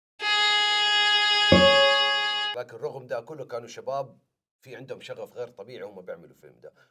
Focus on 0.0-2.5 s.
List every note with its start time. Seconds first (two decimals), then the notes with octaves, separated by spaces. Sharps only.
0.21 G#4
1.52 C#5